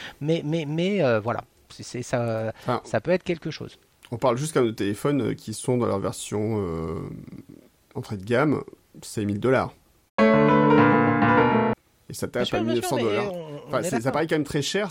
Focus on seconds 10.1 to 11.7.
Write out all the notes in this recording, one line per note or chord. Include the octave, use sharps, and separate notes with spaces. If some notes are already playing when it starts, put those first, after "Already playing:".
A3 C#5
D3
A3 B4
D3
A#4
A#2 B4
A#2
A#2
A#2
B4
B2 A#4
A3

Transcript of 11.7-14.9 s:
Et ça tape à bien sûr, 1900 mais dollars. Enfin, est c'est- d'accord. paraît quand même très cher.